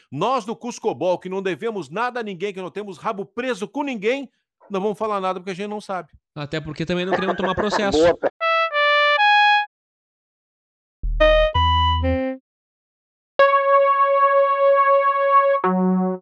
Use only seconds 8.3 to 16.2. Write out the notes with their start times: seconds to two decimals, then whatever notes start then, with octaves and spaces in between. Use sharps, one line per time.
8.41 E5
8.73 D5
9.18 G#5
11.03 D#1
11.21 D#5
11.55 E2 B5
12.03 C4
13.39 C#5
15.64 F#3